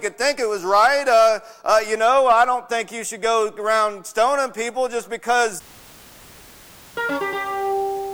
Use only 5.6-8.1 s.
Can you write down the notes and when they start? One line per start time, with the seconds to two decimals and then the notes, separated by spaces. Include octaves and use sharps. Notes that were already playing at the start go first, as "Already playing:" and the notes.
6.97 A#4
7.09 C#4
7.21 G4
7.33 G4